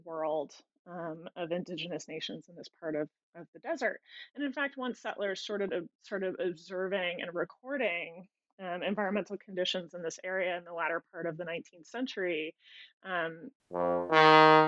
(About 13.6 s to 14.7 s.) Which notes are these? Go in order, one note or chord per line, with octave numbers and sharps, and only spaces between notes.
F2
D#3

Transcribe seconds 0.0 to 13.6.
world um, of indigenous nations in this part of, of the desert. And in fact, once settlers started sort of observing and recording um, environmental conditions in this area in the latter part of the 19th century, um,